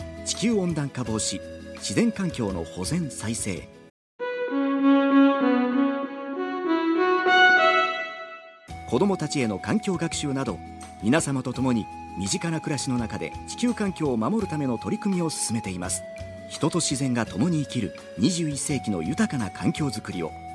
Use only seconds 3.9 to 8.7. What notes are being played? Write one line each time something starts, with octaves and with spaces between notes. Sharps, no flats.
B4
C#4
C#4
C#4
B3
C#4
C#4
F#4
E4
F#4
F#5
E5